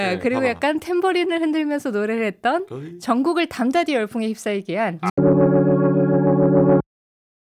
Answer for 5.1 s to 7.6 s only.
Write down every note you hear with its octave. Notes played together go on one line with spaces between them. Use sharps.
D3 F#3 C#4